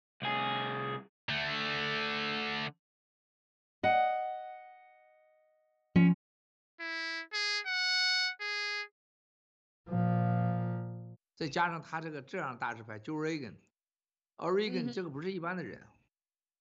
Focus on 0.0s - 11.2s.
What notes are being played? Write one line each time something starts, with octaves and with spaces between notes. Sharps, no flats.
C2 G#4
D3 A3
D#5 F#5
F3 C#4
E4
G#4
F#5
G#4
A#2 F3